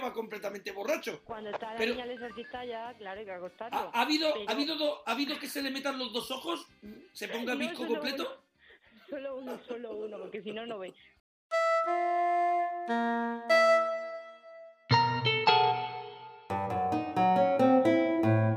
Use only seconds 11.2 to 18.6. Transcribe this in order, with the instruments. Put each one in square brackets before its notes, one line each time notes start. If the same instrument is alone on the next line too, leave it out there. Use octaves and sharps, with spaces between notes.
[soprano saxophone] E5
F4
A#3
E5
[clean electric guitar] B2 A#4 A#5
A4
G#4 A#4 F#5 A5
[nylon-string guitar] G2
F#2
D#4
F#3
C#4
C4
E4
A2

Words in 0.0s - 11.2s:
va completamente borracho. Cuando está la niña del exorcista ya, claro, hay que acostarlo. ¿Ha, ha habido, Pero- ha, habido do- ¿Ha habido que se le metan los dos ojos? ¿Se ponga No, visco completo? Solo uno, solo uno, porque si no, no ve.